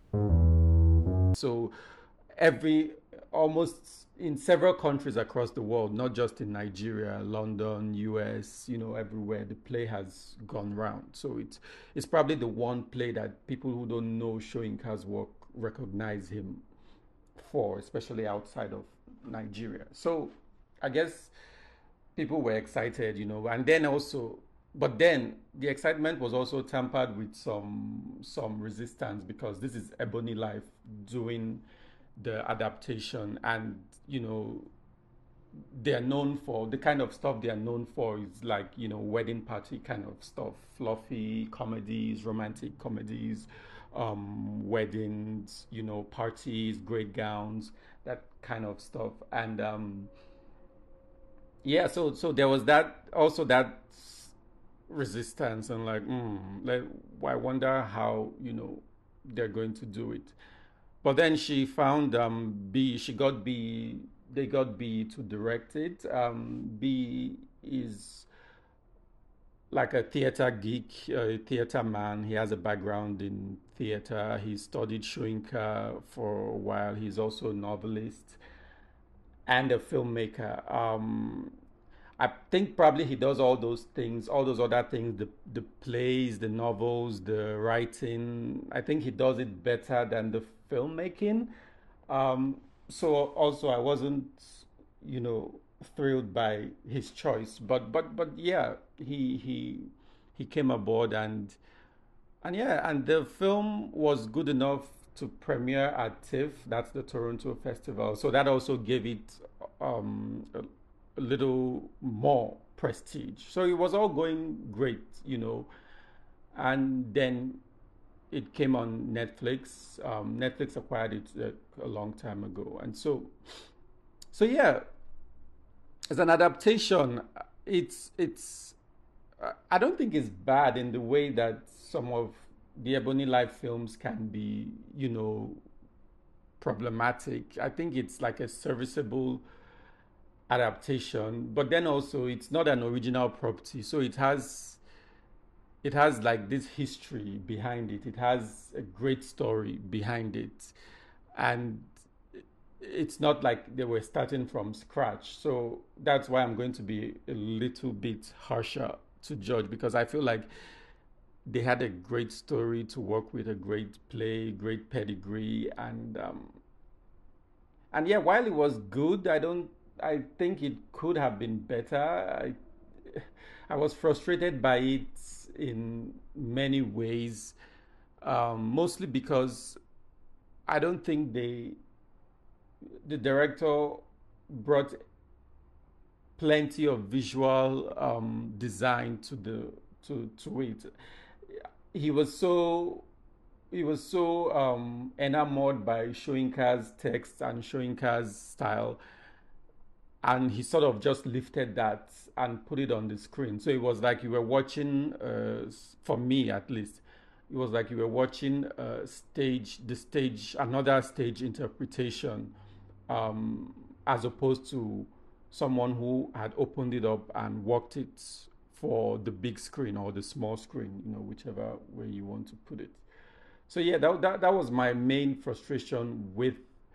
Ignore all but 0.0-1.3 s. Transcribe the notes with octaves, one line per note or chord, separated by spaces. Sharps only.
G#2
E2
F#2